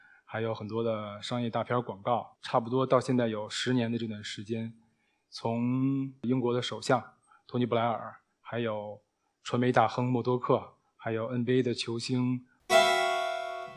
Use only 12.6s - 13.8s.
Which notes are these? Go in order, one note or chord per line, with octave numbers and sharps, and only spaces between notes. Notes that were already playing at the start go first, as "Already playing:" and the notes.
F#4 B4 E5 F5 G5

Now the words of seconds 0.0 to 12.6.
还有很多的商业大片广告。差不多到现在有十年的这段时间，从英国的首相托尼·布莱尔，还有 传媒大亨默多克，还有 NBA 的球星